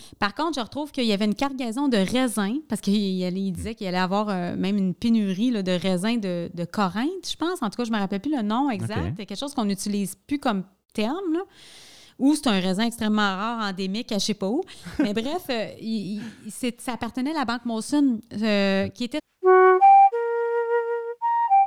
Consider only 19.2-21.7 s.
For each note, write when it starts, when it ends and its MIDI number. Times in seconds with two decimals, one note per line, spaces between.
19.43 19.76 66
19.80 20.06 79
20.12 21.10 70
21.22 21.48 82
21.49 21.62 79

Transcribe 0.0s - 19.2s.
Par contre, je retrouve qu'il y avait une cargaison de raisins, parce qu'il il disait qu'il allait avoir euh, même une pénurie là, de raisins de, de Corinthe, je pense. En tout cas, je me rappelle plus le nom exact. Ok. C'est quelque chose qu'on n'utilise plus comme terme, là. Ou c'est un raisin extrêmement rare, endémique, à je sais pas où. Mais bref, euh, il- il- c'est- ça appartenait à la Banque Molson euh, qui était